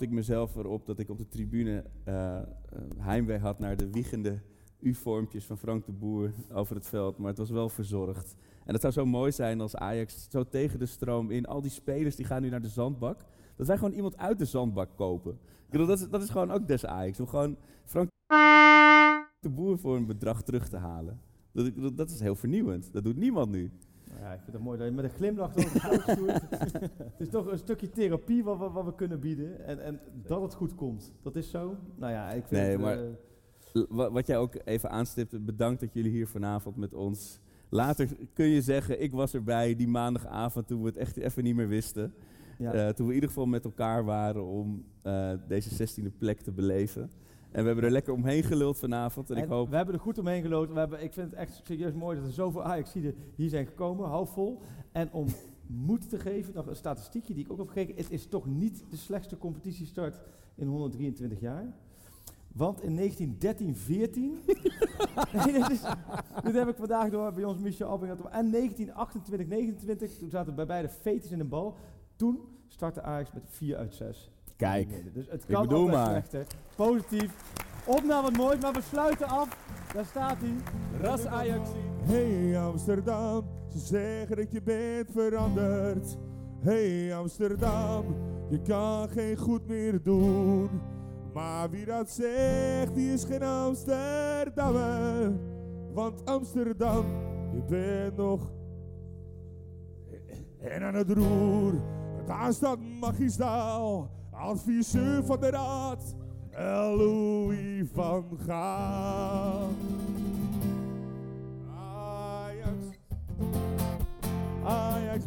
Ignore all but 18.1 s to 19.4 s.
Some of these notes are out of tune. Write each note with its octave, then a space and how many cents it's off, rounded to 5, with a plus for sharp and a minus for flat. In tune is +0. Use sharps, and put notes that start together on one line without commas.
D4 +45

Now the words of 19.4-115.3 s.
de Boer voor een bedrag terug te halen. Dat, dat is heel vernieuwend. Dat doet niemand nu. Ja, ik vind het mooi dat je met een glimlach over het hoofd stoert. Het is toch een stukje therapie wat we, wat we kunnen bieden. En, en dat het goed komt. Dat is zo. Nou ja, ik vind Nee, het, maar- eh, Wat jij ook even aanstipte, bedankt dat jullie hier vanavond met ons. Later kun je zeggen, ik was erbij die maandagavond toen we het echt even niet meer wisten. ja. Eh, toen we in ieder geval met elkaar waren om eh, deze 16e plek te beleven. En we hebben er lekker omheen geluld vanavond. En, En ik hoop. We hebben er goed omheen geloten. We hebben, ik vind het echt serieus mooi dat er zoveel Ajaxiden hier zijn gekomen. Hou vol. En om moed te geven, nog een statistiekje die ik ook heb gekeken. Het is toch niet de slechtste competitiestart in 123 jaar. Want in 1913-14... nee, dit, is, dit heb ik vandaag door bij ons Michel Albing. En 1928-29, toen zaten bij beide fetus in een bal. Toen startte Ajax met 4 uit 6. Kijk, Dus het Ik kan bedoel altijd maar. slechter. Positief. Op naar wat moois, maar we sluiten af. Daar staat hij. Ras Ajax. Hey Amsterdam, ze zeggen dat je bent veranderd. Hey Amsterdam, je kan geen goed meer doen. Maar wie dat zegt, die is geen Amsterdammer. Want Amsterdam, je bent nog en aan het roer. Daar staat magistraal, adviseur van de raad, Louis van Gaal. Ajax. Ajax